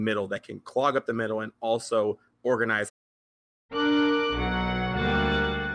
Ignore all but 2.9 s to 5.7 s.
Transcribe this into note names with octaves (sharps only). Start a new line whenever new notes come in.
D4 A#4 D6 F#6
B1 B2 F#3 F#5
D2 G3 A#3 F#4 F#6 A6